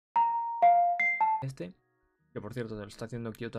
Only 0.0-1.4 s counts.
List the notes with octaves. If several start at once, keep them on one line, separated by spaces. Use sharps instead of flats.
A#5
F5
C7
A5